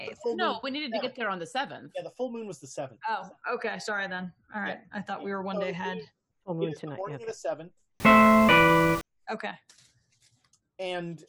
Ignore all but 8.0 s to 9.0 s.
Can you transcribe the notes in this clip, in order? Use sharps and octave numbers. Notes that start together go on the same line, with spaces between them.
A3 C5 E5
E3 B4 D5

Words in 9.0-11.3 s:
Okay. and